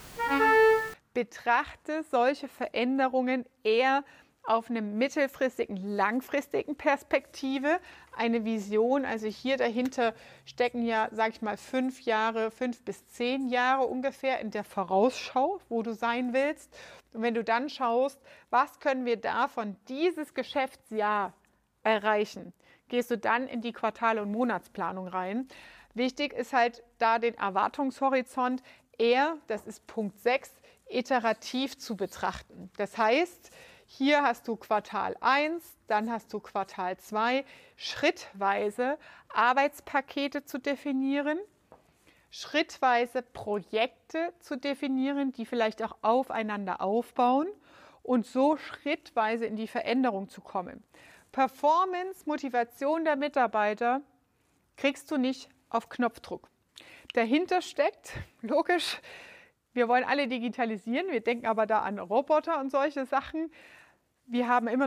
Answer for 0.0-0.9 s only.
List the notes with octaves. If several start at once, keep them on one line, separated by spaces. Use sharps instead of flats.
A#4
C#4
A4